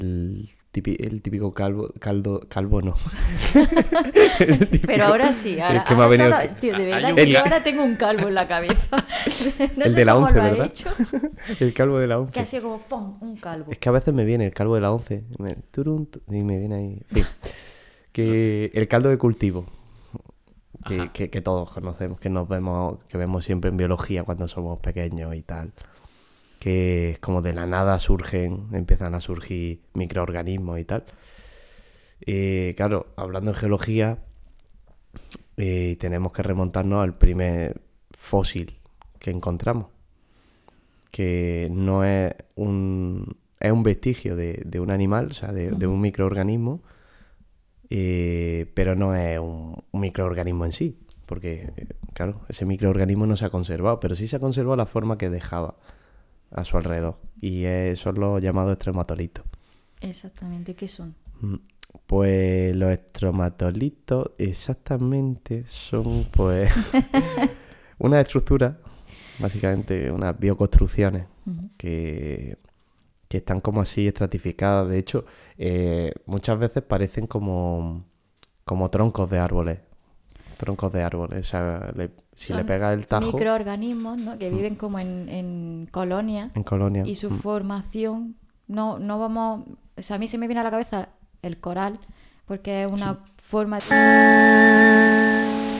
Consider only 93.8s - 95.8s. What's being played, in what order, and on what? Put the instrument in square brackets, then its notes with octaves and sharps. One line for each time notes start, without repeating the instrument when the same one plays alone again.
[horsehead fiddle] A3 [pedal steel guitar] C#4 [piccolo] A6